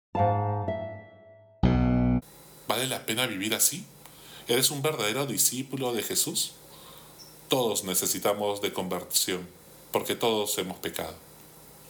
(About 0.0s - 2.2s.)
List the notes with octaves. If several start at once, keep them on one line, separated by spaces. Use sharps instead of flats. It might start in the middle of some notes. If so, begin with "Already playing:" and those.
G#2 F5 A5
E5
B1 B2